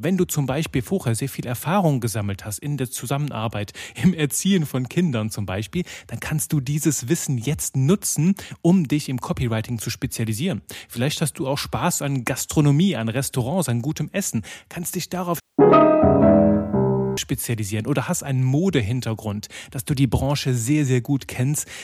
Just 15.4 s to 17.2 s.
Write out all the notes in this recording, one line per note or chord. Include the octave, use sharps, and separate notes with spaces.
D3 F#3 F4 G4 G#4 B4
D#4 E5 D#6
G1 G2 C#3 E5 F#5
E2 G#2 E5
C2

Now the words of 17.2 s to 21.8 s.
spezialisieren oder hast einen Modehintergrund, dass du die Branche sehr, sehr gut kennst.